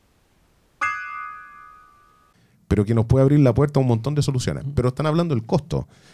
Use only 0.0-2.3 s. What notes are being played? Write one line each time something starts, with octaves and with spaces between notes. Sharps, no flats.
D6 D#6 F#6 G#6 C7 E7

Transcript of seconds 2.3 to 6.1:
Pero que nos puede abrir la puerta a un montón de soluciones. Pero están hablando del costo.